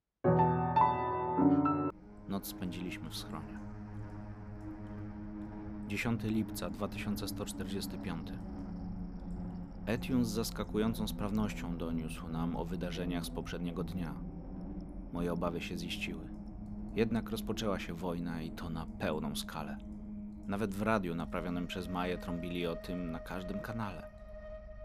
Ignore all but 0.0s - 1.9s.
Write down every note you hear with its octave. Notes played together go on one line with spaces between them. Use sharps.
E2 B2 C#5
A5
A5
B5
F#2 D3
E6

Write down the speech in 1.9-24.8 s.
Noc spędziliśmy w schronie. 10 lipca 2145 Etiun z zaskakującą sprawnością doniósł nam o wydarzeniach z poprzedniego dnia. Moje obawy się ziściły. Jednak rozpoczęła się wojna i to na pełną skalę. Nawet w radiu naprawionym przez Maję trąbili o tym na każdym kanale.